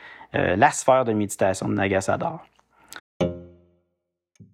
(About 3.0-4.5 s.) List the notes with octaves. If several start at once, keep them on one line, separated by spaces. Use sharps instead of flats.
F2